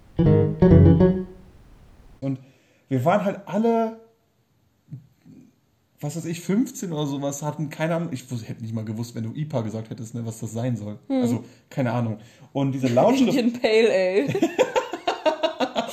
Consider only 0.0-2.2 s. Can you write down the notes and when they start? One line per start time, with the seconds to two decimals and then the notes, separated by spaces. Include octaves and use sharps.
0.19 E3
0.26 G#2 D#3
0.62 F#3
0.71 F#2 C#3 E3
0.85 E3
1.00 F#3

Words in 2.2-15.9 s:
Und wir waren halt alle, was weiß ich, 15 oder sowas, hatten keine Ahnung, ich hätte nicht mal gewusst, wenn du IPA gesagt hättest, ne, was das sein soll. Also, keine Ahnung. Und diese Lautschrift Indian Pale Ale.